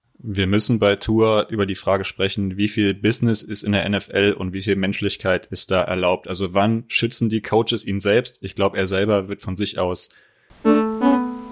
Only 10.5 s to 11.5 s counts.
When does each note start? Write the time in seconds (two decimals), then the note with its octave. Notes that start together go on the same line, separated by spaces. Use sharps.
10.65 A3 D4
11.01 B3 C#4